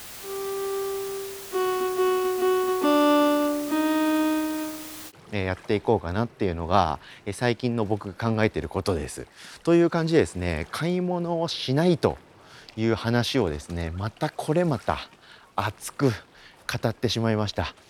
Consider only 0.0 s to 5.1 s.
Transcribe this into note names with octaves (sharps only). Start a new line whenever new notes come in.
G4
F#4
F#4
F#4
D4
D#4